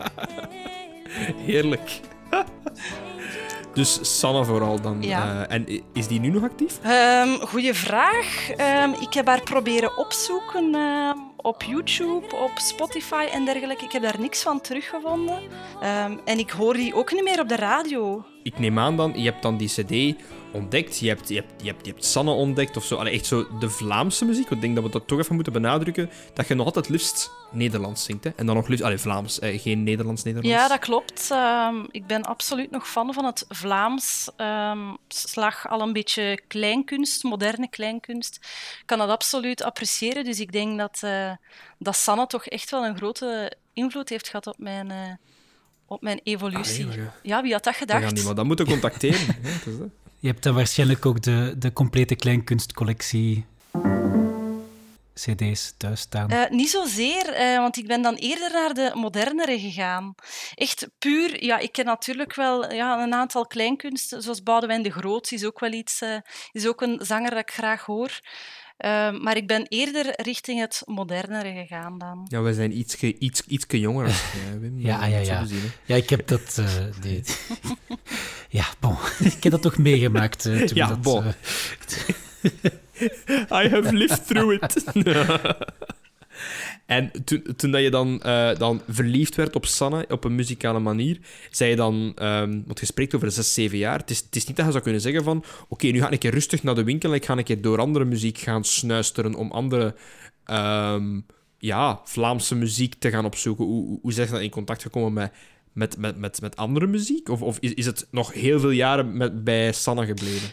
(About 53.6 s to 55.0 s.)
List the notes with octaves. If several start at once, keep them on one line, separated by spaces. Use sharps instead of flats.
F3
G2
A#2
G2
A3